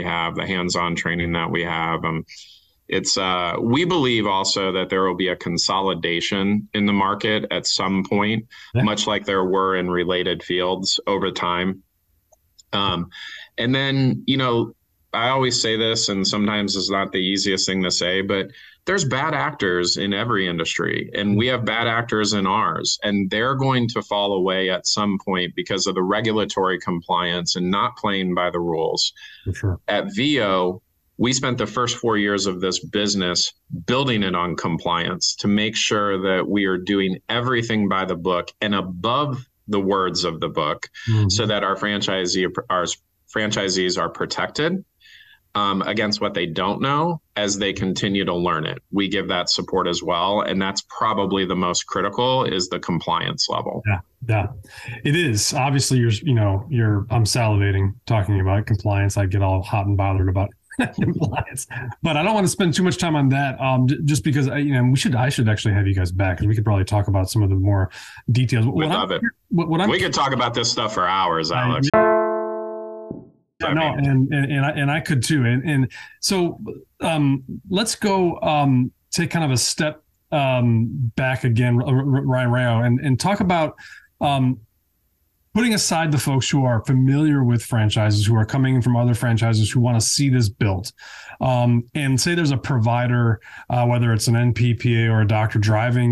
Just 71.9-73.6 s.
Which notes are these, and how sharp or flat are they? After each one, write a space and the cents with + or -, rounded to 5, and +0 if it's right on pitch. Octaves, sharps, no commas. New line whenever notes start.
A3 -15 F4 +0 E5 +0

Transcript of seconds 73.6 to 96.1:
yeah, no, and, and and I, and I could too. And and so um, let's go um, take kind of a step um, back again, Ryan Rao, and and talk about um, putting aside the folks who are familiar with franchises, who are coming in from other franchises, who want to see this built, um, and say there's a provider, uh, whether it's an NPPA or a doctor driving,